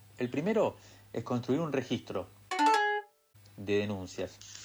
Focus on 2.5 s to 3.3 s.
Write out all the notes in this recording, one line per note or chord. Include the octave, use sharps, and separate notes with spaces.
F#4
D4
A4
G#4